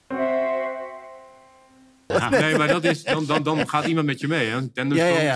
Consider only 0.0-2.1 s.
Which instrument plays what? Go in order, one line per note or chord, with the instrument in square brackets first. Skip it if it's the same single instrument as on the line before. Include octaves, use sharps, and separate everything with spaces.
[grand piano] C4 [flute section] F#4 C5 E5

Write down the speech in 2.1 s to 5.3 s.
Ja, nee, maar dat is, dan, dan, dan gaat iemand met je mee. Hè? Tandem Ja, ja, ja.